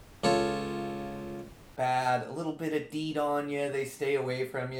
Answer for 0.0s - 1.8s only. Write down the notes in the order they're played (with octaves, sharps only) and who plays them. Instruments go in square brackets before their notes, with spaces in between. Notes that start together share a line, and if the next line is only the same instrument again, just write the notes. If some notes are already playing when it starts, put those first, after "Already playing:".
[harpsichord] C#2 F4 A4 C#5